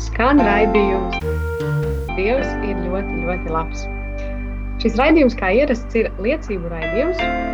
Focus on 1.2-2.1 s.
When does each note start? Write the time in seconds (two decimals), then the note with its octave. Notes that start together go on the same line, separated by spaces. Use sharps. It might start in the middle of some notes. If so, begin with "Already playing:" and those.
1.21 D#2 A#4
1.60 D3
1.83 C#2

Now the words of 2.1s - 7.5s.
Dievs ir ļoti, ļoti labs. Šis raidījums, kā ierasts, ir liecību raidījums,